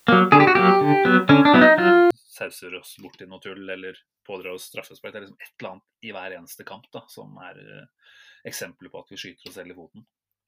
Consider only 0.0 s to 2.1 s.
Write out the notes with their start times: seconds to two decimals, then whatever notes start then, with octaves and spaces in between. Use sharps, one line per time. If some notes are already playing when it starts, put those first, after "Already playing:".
0.08 F#3 A#3
0.32 D3 G#4
0.40 G4
0.47 F#4
0.55 F#3 A#3 G4
0.81 D3
1.05 F#3 B3
1.29 D3 C#4
1.45 D4
1.53 F#3 B3 E4
1.61 D#4
1.78 F#3 F4